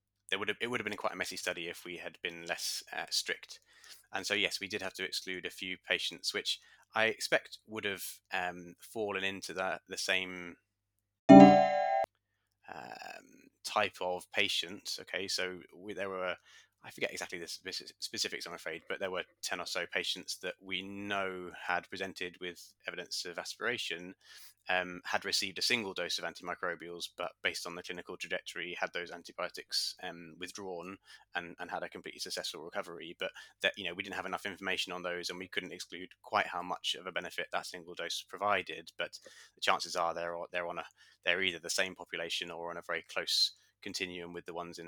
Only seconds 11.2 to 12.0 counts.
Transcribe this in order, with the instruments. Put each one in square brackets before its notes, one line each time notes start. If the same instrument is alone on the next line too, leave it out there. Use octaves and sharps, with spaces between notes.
[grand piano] C#3 G3 D4 [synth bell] E5 G5
[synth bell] D5 F#5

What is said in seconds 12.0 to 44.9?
um, type of patient. Okay, so we, there were I forget exactly the specifics, I'm afraid, but there were 10 or so patients that we know had presented with evidence of aspiration, um, had received a single dose of antimicrobials, but based on the clinical trajectory, had those antibiotics um, withdrawn and, and had a completely successful recovery. But that, you know, we didn't have enough information on those and we couldn't exclude quite how much of a benefit that single dose provided. But the chances are they're, they're on a, they're either the same population or on a very close continuum with the ones in